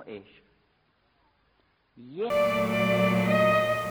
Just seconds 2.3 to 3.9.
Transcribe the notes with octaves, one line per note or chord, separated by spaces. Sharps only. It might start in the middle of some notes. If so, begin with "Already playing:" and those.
Already playing: A#2 F#3 A3 D5
D5
D#5